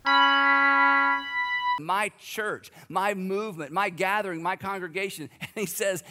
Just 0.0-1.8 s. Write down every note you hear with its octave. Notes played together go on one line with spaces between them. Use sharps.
C#4 B5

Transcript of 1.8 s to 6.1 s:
my church, my movement, my gathering, my congregation. And he says,